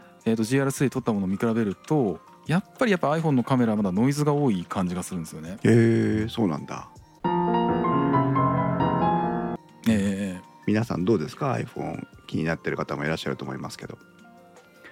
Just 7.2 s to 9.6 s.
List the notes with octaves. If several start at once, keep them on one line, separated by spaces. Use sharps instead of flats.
F3 A#5
A#3
A#5
E2
C6
C#3
C3 B5
F1 C6
F1 B5
E2 A#5
F3 G#5
A#3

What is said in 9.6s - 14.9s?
え皆さんどうですか？iPhone 気になってる方もいらっしゃると思いますけど。